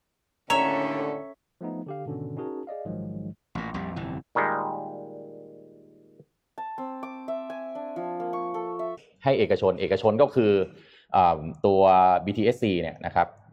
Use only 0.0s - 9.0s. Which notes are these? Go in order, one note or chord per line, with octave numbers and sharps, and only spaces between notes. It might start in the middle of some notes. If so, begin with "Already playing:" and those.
D#2 A2 D3 C#4 A4 C#5 E5 A#5
F3 A3 B3 D#4
D3 G4 F5
G#2 B2 D3 D#3 C#4
C#4 D#4 F#4 G#4 A#4 A5
G#4 D5 D#5 F5
A#1 G#2 D#3 F3 F#3 G#3
A1 A#2
A#1 F2 G3
G1 F2 C3 E3
A#2 D#3 G3 G#3
A5
C4
D6
E5
G#5
D4
F3
A#3
C#6
A4
E5